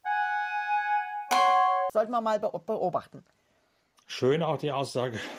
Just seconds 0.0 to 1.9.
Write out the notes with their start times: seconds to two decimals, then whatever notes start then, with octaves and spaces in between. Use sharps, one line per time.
0.06 F#5 G#5
1.31 C#5 F#5 C6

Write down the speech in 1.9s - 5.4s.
Sollten wir mal beobachten. Schön auch die Aussage